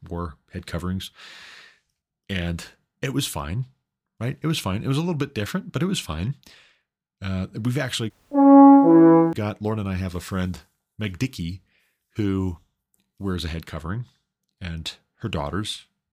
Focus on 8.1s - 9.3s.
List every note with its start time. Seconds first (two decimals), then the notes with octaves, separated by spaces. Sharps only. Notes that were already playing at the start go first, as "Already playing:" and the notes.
8.34 C#4
8.84 E3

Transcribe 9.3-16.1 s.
got Lauren and I have a friend, Meg Dickey, who wears a head covering, and her daughters,